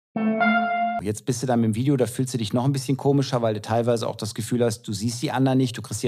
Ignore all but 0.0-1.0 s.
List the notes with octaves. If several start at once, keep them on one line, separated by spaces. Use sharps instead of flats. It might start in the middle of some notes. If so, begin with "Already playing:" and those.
A3
F5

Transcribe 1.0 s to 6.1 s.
Jetzt bist du dann mit dem Video, da fühlst du dich noch ein bisschen komischer, weil du teilweise auch das Gefühl hast, du siehst die anderen nicht, du kriegst die